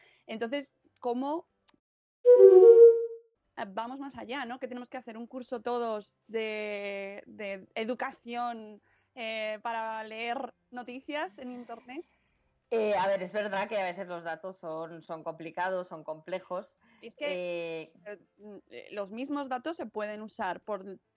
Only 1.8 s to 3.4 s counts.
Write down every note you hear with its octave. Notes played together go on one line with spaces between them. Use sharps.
B4
G4
F#4
A#4
A#4